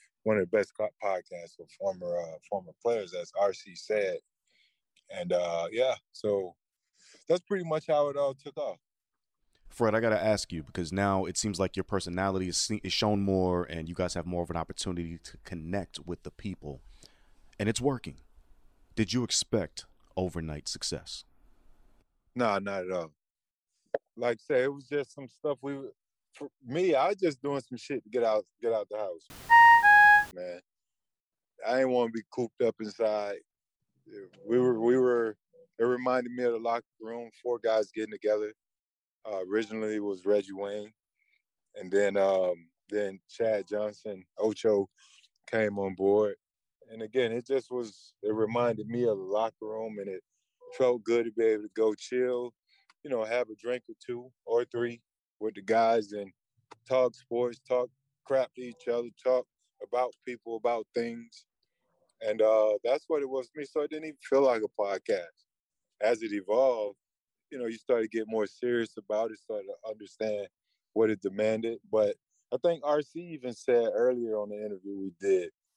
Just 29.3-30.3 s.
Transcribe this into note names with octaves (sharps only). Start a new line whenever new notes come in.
A#5
G#5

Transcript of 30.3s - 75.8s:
man. I didn't want to be cooped up inside. We were, we were it reminded me of the locker room, four guys getting together. Uh, originally it was Reggie Wayne, and then um, then Chad Johnson, Ocho came on board, and again it just was it reminded me of the locker room, and it felt good to be able to go chill, you know, have a drink or two or three with the guys and talk sports, talk crap to each other, talk about people, about things. And uh, that's what it was to me. So it didn't even feel like a podcast. As it evolved, you know, you started to get more serious about it, started to understand what it demanded. But I think RC even said earlier on the interview we did,